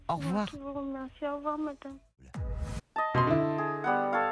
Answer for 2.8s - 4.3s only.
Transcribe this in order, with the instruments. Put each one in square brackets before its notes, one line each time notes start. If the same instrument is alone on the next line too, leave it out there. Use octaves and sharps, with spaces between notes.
[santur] D#5 A5
[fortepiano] B2 C6 [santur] C5 D#5
[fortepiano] D3 E4
[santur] G#4
G3 B3 F#5
A4 C#5 F5